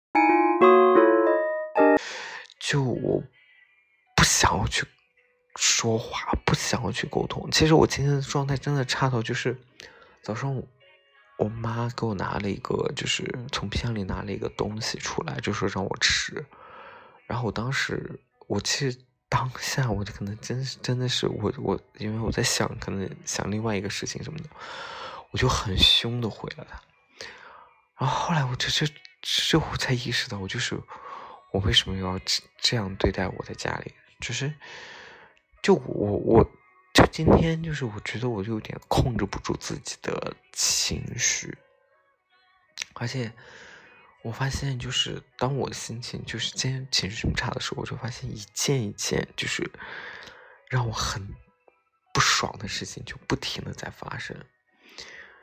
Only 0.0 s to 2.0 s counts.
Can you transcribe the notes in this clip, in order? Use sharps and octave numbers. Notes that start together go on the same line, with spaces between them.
D#4 E4 G#5 C#7 D7
E4 F4
A#3 F#4 C#5 C6 D#6
E4 F4 A4 C#5
D#5 B5
D4 G4 A#4 D#5 G#5 A5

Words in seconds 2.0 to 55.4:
就我不想要去说话，不想要去沟通。其实我今天的状态真的差到就是，早上我妈给我拿了一个，就是从冰箱里拿了一个东西出来，就说让我吃。然后我当时，我其实当下我就可能真真的是我我，因为我在想，可能想另外一个事情什么的。我就很凶的回了他，然后后来我这这这我才意识到，我就是我为什么要这这样对待我的家里？就是，就我我今天就是我觉得我就有点控制不住自己的情绪，而且我发现就是当我心情就是今天情绪这么差的时候，我就发现一件一件就是让我很不爽的事情就不停的在发生。